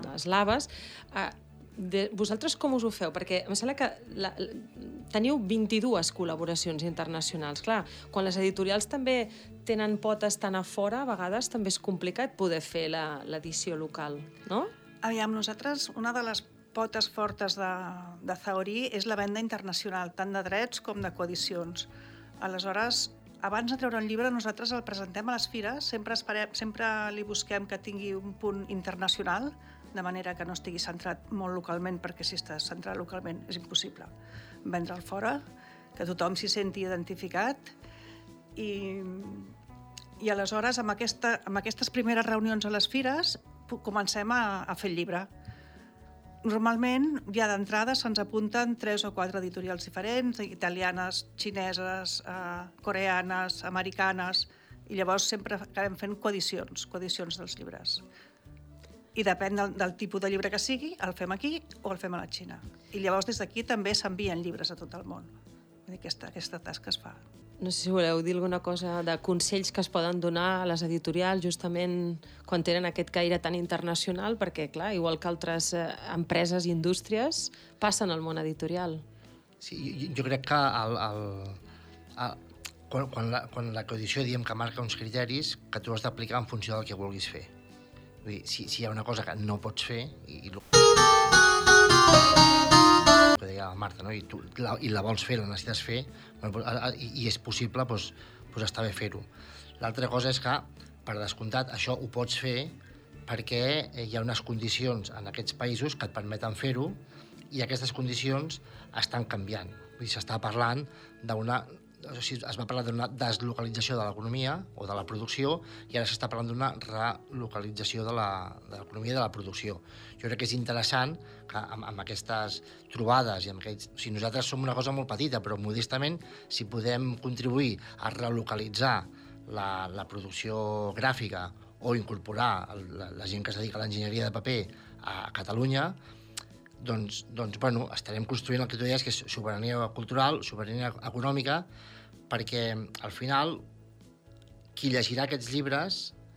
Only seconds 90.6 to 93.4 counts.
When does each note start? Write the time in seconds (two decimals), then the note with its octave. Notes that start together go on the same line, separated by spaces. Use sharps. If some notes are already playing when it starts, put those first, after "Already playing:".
90.73 G#4 A#4
90.96 G4 A4
91.32 F#4 G#4
91.67 F#4 G#4
91.90 F4 G4
92.08 E4
92.13 C#4 D#4
92.36 C#4 D#4
92.71 D#4 F4
93.06 D4 E4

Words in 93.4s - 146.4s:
que deia la Marta, no? I, tu, la, i la vols fer, la necessites fer, i, i és possible, doncs, doncs està bé fer-ho. L'altra cosa és que, per descomptat, això ho pots fer perquè eh, hi ha unes condicions en aquests països que et permeten fer-ho i aquestes condicions estan canviant. S'està parlant d'una o sigui, es va parlar d'una deslocalització de l'economia o de la producció i ara s'està parlant d'una relocalització de l'economia i de la producció. Jo crec que és interessant que amb, amb aquestes trobades i amb aquests... O sigui, nosaltres som una cosa molt petita, però modestament, si podem contribuir a relocalitzar la, la producció gràfica o incorporar la, la gent que es dedica a l'enginyeria de paper a Catalunya, doncs, doncs bueno, estarem construint el que tu deies, que és sobirania cultural, sobirania econòmica, perquè al final qui llegirà aquests llibres